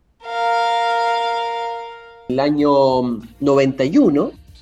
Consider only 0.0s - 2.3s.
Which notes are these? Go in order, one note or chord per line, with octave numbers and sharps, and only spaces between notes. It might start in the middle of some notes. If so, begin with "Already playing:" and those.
A#4 F5